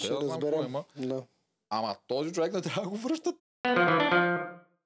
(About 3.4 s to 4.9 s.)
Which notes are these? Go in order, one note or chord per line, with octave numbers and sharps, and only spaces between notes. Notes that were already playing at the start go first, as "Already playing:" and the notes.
B3
F3
E3
D4
F3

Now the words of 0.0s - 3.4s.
ще Те да разберем. има. Да. Ама този човек не трябва да го връщат.